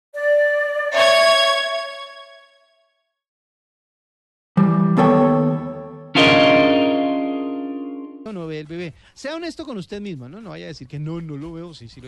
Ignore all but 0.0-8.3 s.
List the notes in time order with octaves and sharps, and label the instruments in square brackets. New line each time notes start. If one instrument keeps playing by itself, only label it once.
[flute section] D5
[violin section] C#5 C#6 G#6 [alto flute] E5
[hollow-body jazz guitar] E3 G3
D#2 B3 A4 C#5 G5
[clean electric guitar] C#4 D4 F4 G#4 A#4 D#5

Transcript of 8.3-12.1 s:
o no ve el bebé. Sea honesto con usted mismo, ¿no? No vaya a decir que no, no lo veo, sí, sí lo